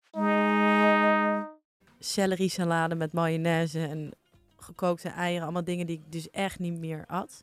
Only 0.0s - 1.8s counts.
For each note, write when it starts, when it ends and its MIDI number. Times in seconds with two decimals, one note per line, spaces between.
0.15 1.39 56
0.15 1.54 63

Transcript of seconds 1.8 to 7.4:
celery salade met mayonaise en gekookte eieren. Allemaal dingen die ik dus echt niet meer at.